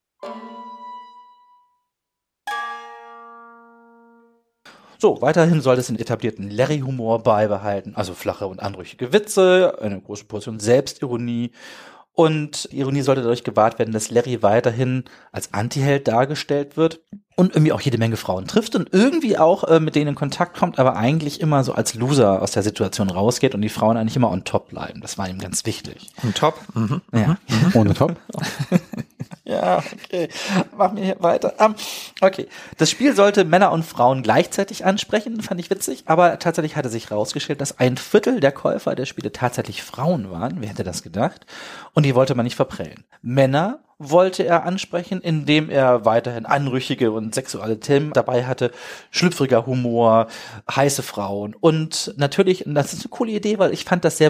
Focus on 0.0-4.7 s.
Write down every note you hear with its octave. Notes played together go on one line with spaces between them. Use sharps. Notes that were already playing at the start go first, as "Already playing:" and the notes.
A3 A#3 D5 B5
A#3 G#5